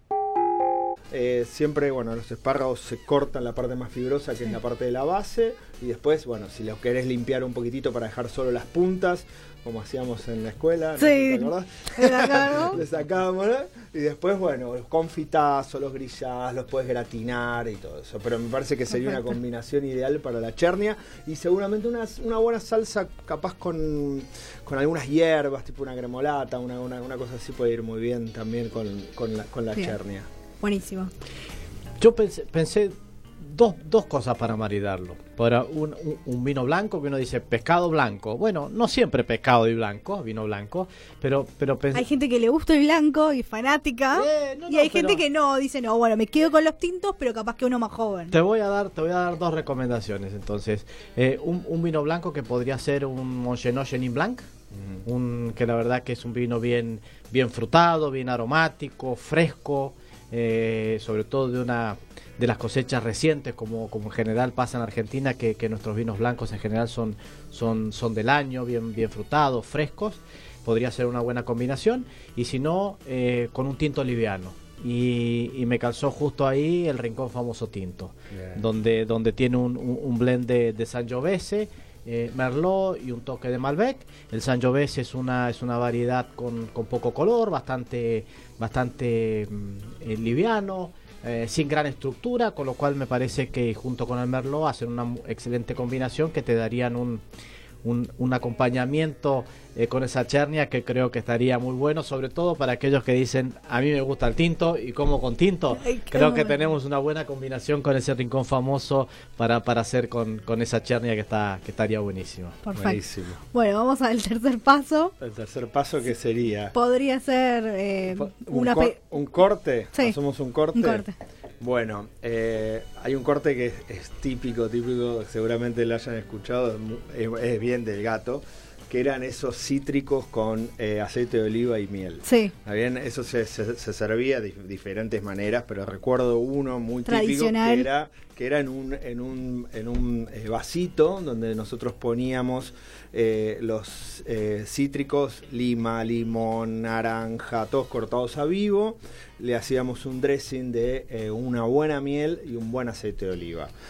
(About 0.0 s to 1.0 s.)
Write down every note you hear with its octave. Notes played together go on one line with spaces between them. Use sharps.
G#4 G5
F4 G#5
C5 G5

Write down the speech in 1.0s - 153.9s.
Eh, siempre, bueno, los espárragos se cortan la parte más fibrosa, que es la parte de la base. Y después, bueno, si lo querés limpiar un poquitito para dejar solo las puntas, como hacíamos en la escuela. Sí. ¿te. Le sacábamos, ¿no? Y después, bueno, los confitazos, los grillás, los puedes gratinar y todo eso. Pero me parece que sería una combinación ideal para la chernia. Y seguramente una, una buena salsa, capaz con, con algunas hierbas, tipo una cremolata, una, una, una cosa así puede ir muy bien también con, con la, con la Bien. chernia. Buenísimo. Yo pensé, pensé dos, dos cosas para maridarlo. Para un, un- un vino blanco que uno dice pescado blanco. Bueno, no siempre pescado y blanco, vino blanco, pero, pero pensé... Hay gente que le gusta el blanco y fanática. Eh, no, y no, hay gente pero- que no, dice, no, bueno, me quedo con los tintos, pero capaz que uno más joven. Te voy a dar, te voy a dar dos recomendaciones. Entonces, Eh, un, un vino blanco que podría ser un Mongenot Chenin Blanc, un que la verdad que es un vino bien, bien frutado, bien aromático, fresco, eh, sobre todo de una de las cosechas recientes, como, como en general pasa en Argentina, que, que nuestros vinos blancos en general son, son, son del año, bien, bien frutados, frescos. Podría ser una buena combinación. Y si no, eh, con un tinto liviano. Y, y me calzó justo ahí el rincón famoso tinto, donde, donde tiene un, un- un blend de, de Sangiovese, eh, Merlot y un toque de Malbec. El Sangiovese es una, es una variedad con, con poco color, bastante, bastante mm, eh, liviano, eh, sin gran estructura, con lo cual me parece que junto con el Merlot hacen una excelente combinación que te darían un, un acompañamiento eh, con esa chernia que creo que estaría muy bueno, sobre todo para aquellos que dicen a mí me gusta el tinto y como con tinto. Ay, creo que tenemos una buena combinación con ese rincón famoso para, para hacer con, con esa chernia que está que estaría buenísima. Perfecto. Buenísimo. Bueno, vamos al tercer paso. El tercer paso que sería Podría ser eh, un, una cor- pe- un corte. Sí. Hacemos un corte. Un corte. Bueno, eh, hay un corte que es, es típico, típico, seguramente lo hayan escuchado, es- es bien del gato, que eran esos cítricos con eh, aceite de oliva y miel. Sí, ¿Está bien? Eso se, se- se servía de dif- diferentes maneras, pero recuerdo uno muy típico que era, que era en un, en un, en un eh, vasito donde nosotros poníamos eh, los eh, cítricos, lima, limón, naranja, todos cortados a vivo. Le hacíamos un dressing de eh, una buena miel y un buen aceite de oliva.